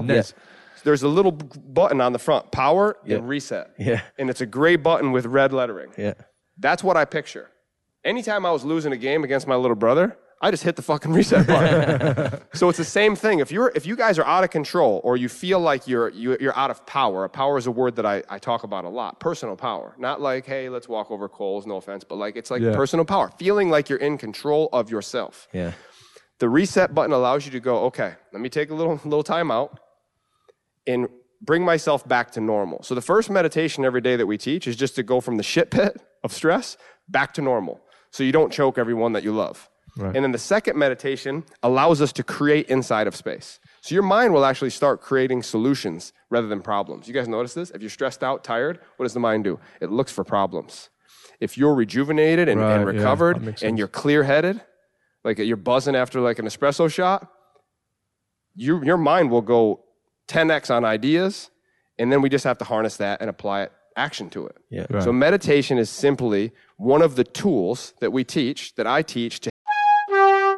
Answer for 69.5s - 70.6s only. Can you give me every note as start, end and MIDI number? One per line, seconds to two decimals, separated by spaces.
69.69 70.01 80
70.10 70.50 67